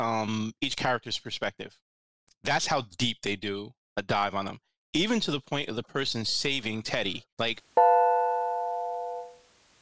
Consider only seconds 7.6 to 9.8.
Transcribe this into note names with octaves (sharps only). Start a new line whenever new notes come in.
B4 F5 A5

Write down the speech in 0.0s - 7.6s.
um each character's perspective. That's how deep they do a dive on them. even to the point of the person saving Teddy, like